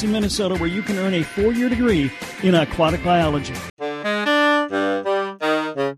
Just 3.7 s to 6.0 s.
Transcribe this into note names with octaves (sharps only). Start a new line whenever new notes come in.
D3
G#3
D4
G2
G3
D#3
C#3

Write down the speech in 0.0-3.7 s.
in Minnesota where you can earn a four-year degree in aquatic biology.